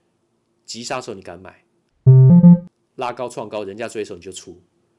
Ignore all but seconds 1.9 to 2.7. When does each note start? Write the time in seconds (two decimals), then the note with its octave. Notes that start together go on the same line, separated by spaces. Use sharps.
2.06 C3
2.30 F3
2.43 F3